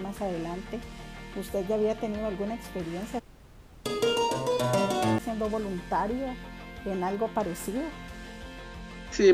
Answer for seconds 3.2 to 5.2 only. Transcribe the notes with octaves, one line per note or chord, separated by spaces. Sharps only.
G#4
A#4
A#5
C3
B4
B2
G3
F#4
A2